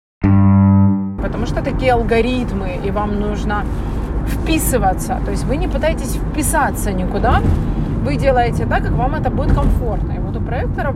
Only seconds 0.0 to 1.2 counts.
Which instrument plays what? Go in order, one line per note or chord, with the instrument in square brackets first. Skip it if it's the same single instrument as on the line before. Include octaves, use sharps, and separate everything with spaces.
[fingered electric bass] G2